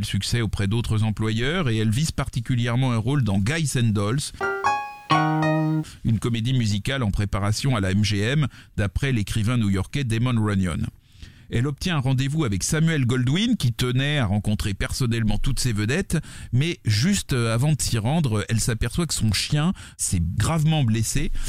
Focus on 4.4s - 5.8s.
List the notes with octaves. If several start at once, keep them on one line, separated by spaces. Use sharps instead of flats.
G4 F6
G#5 C#6
D#3 F#5 C#6
D#5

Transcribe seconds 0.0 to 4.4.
succès auprès d'autres employeurs et elle vise particulièrement un rôle dans Guys and Dolls,